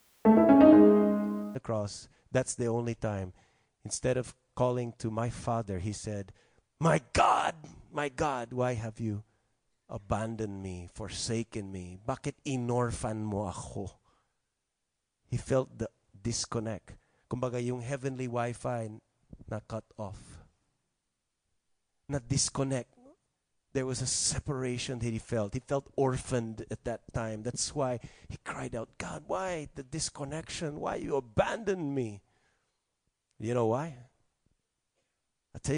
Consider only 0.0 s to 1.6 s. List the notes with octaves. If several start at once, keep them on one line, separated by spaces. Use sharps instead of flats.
A3
E4
C#4
D#4
G#3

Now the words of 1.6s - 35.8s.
the cross, that's the only time. Instead of calling to my father, he said, My God, my God, why have you abandoned me, forsaken me? Bakit inorphan mo ako? He felt the disconnect. Kumbaga, yung heavenly Wi-Fi na cut off. Na disconnect. There was a separation that he felt. He felt orphaned at that time. That's why he cried out, God, why the disconnection? Why you abandoned me? You know why? I'll tell